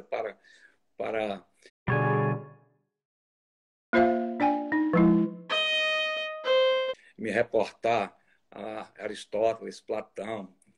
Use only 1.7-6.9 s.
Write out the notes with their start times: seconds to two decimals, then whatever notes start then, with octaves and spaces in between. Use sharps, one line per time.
1.88 B2 D3 G3 G#4 C#5 D5 G#5
3.93 A#3 F4 C5 E5 F5
4.40 D4 D5 G5 G#5
4.72 D#4
4.93 F3 G#3 E4
5.50 D#5
6.44 C5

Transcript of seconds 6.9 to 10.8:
me reportar a Aristóteles, Platão,